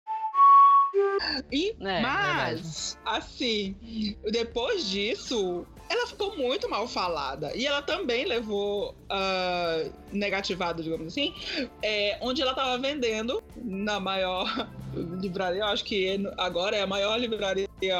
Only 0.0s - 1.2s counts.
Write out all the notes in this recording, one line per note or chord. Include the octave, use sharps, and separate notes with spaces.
A5
C#6
G4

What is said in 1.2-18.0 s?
E, É, mas, assim, depois disso, ela ficou muito mal falada. E ela também levou ah, negativado, digamos assim, é, onde ela tava vendendo na maior livraria, eu acho que agora é a maior livraria